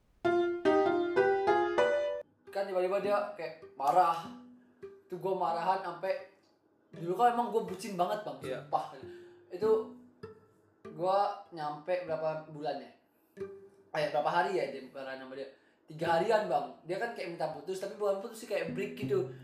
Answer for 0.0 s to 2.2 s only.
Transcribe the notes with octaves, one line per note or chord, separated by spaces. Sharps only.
F4
D#4 G4
F4
G4 B4
F4 G#4
B4 D5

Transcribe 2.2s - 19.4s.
kan tiba-tiba dia kayak marah. Tuh gue marahan sampai dulu kan emang gue bucin banget bang. Iya. sumpah. Itu gue nyampe berapa bulan ya kayak berapa hari ya dia marahan sama dia tiga harian bang. Dia kan kayak minta putus tapi bukan putus sih kayak break gitu.